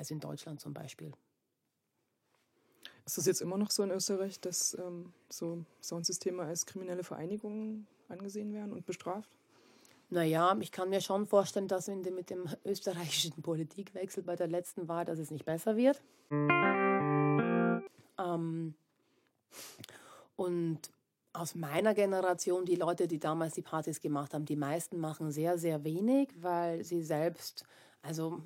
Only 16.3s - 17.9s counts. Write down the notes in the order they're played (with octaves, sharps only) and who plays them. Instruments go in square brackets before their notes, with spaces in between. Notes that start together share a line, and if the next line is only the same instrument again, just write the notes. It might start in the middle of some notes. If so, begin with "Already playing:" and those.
Already playing: [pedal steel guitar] D3
F4
G3 C4
G4
D3
F3 A#3